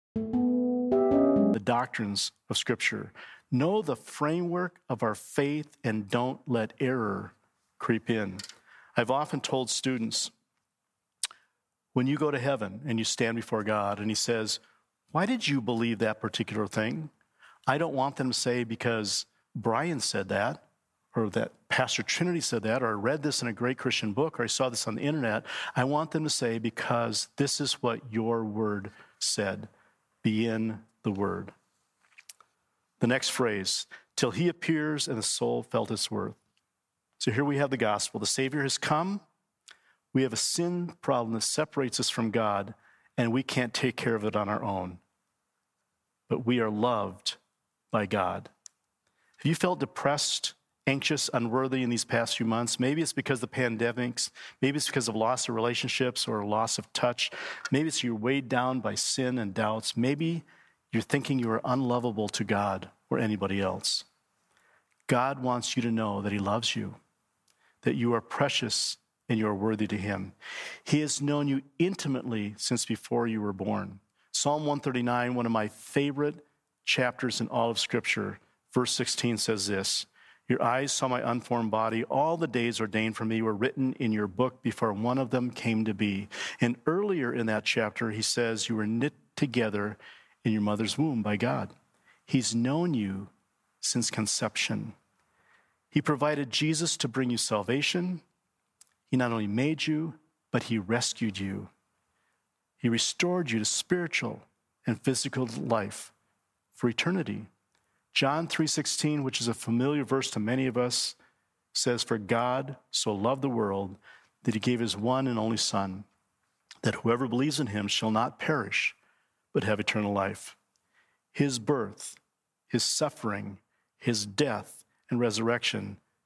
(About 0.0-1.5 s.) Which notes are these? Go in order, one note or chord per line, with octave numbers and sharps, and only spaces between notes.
A3
B3
G4 E5
C#4 D4 D#5
F#3 G#3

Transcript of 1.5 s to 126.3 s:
the doctrines of Scripture. Know the framework of our faith and don't let error creep in. I've often told students when you go to heaven and you stand before God and He says, Why did you believe that particular thing? I don't want them to say, Because Brian said that, or that Pastor Trinity said that, or I read this in a great Christian book, or I saw this on the internet. I want them to say, Because this is what your word said. Be in the word. The next phrase, till he appears and the soul felt its worth. So here we have the gospel. The Savior has come. We have a sin problem that separates us from God, and we can't take care of it on our own. But we are loved by God. Have you felt depressed, anxious, unworthy in these past few months? Maybe it's because of the pandemics. Maybe it's because of loss of relationships or loss of touch. Maybe it's you're weighed down by sin and doubts. Maybe you're thinking you are unlovable to God or anybody else. God wants you to know that He loves you, that you are precious and you are worthy to him. He has known you intimately since before you were born. Psalm 139, one of my favorite chapters in all of Scripture, verse 16 says this Your eyes saw my unformed body. All the days ordained for me were written in your book before one of them came to be. And earlier in that chapter, he says, You were knit together in your mother's womb by God. He's known you since conception. He provided Jesus to bring you salvation. He not only made you, but He rescued you. He restored you to spiritual and physical life for eternity. John 3:16, which is a familiar verse to many of us, says for God so loved the world that he gave his one and only son that whoever believes in him shall not perish but have eternal life. His birth, his suffering, his death and resurrection